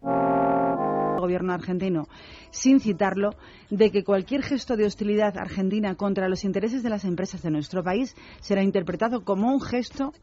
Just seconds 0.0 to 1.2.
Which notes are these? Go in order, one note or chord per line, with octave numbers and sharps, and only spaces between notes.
C3 F3 A#3 C#4
D#3 G#3 C4 F4